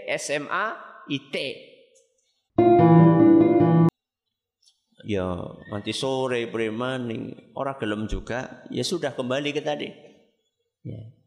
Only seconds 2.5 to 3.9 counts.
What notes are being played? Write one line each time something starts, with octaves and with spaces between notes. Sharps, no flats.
F4
E3
G3
D4
F4
E3